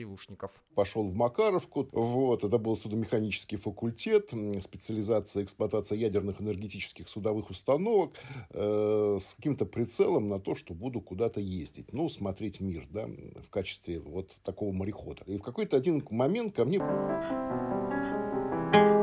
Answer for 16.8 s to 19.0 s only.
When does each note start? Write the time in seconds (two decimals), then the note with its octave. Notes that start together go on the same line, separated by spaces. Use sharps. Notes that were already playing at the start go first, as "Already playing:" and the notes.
Already playing: D3 A3 C4 D#4
16.89 G3
17.09 E4
17.30 C4
17.50 B2
17.71 G3
17.91 C#4
18.12 G#3
18.32 C3
18.52 E3
18.73 G#3 G4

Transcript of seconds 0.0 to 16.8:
Лушников. Пошел в Макаровку, вот, это был судомеханический факультет, специализация эксплуатация ядерных энергетических судовых установок э, с каким-то прицелом на то, что буду куда-то ездить, ну, смотреть мир, да, в качестве вот такого морехода. И в какой-то один момент ко мне